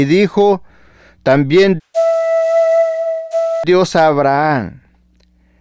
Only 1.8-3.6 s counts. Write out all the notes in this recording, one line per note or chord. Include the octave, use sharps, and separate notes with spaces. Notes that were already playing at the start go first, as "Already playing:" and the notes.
E5
E5